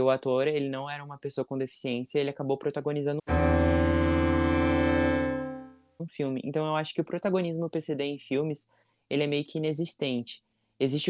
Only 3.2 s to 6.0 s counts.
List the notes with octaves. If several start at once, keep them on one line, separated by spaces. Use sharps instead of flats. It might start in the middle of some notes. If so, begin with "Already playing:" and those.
E2 D3 C4